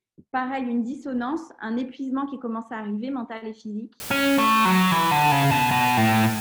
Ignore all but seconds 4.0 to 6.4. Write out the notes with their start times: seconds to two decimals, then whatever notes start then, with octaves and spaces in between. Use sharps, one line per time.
4.11 C#4
4.38 A3
4.65 F#3
4.91 E3
5.11 D3
5.32 C#3
5.51 B2
5.71 B2
5.97 A2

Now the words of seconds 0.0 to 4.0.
pareil, une dissonance, un épuisement qui commence à arriver, mental et physique.